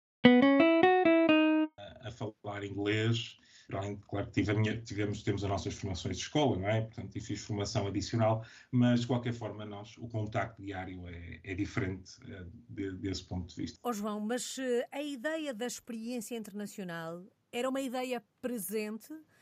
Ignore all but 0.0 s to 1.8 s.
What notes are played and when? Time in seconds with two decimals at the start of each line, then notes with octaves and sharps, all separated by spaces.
0.25 B3
0.42 C#4
0.60 E4
0.83 F#4
1.05 E4
1.29 D#4